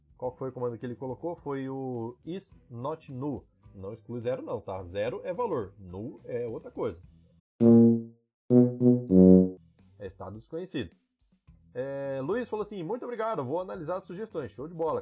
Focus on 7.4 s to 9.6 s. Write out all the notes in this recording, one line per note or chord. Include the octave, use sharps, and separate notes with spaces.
A#2
B2
B2
F#2